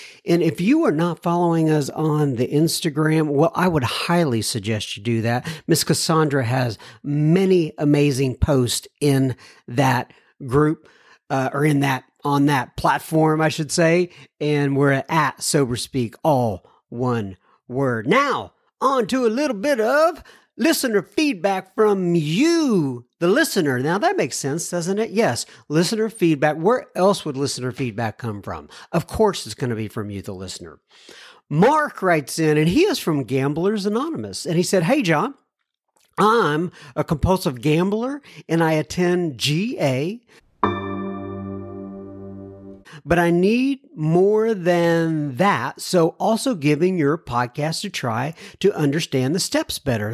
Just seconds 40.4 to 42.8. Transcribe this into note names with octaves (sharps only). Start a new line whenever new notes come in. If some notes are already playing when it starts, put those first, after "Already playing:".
G2 F4 D6 A6